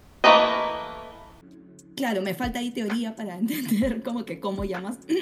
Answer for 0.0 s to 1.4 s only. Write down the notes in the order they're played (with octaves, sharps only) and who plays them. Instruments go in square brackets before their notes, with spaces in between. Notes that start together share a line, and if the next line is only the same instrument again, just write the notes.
[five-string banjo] E3 A3 A#3 B4 D#5